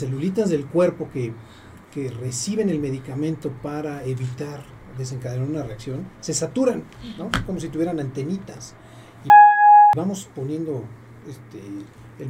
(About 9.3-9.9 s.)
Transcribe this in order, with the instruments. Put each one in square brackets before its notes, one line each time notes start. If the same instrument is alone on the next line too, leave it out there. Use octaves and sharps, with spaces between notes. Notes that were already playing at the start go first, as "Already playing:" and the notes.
Already playing: [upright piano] G#5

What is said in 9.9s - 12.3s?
vamos poniendo este, el